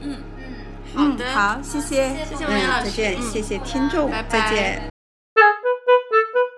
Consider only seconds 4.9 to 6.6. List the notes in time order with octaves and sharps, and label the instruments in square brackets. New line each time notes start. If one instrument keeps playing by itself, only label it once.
[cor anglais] A4
G#4
B4
B4
A4
B4